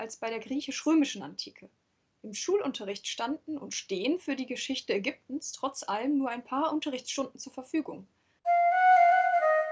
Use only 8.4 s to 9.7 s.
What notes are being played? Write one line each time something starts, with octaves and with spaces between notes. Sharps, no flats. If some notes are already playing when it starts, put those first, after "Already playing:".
F5
F#5
F5
F#5
F5
F5
D#5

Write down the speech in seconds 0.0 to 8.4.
als bei der griechisch-römischen Antike. Im Schulunterricht standen und stehen für die Geschichte Ägyptens trotz allem nur ein paar Unterrichtsstunden zur Verfügung.